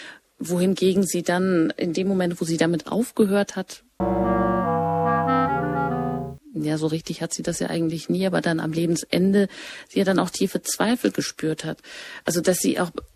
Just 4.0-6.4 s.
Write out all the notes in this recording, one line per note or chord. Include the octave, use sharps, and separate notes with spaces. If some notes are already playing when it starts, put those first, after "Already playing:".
Already playing: C2 A#2 F#3
A#3
G2 E3
A#3
C4
D#2 C#3 E3 C#4
D4
C#4
B3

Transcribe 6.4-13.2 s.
ja, so richtig hat sie das ja eigentlich nie, aber dann am Lebensende sie ja dann auch tiefe Zweifel gespürt hat. Also, dass sie auch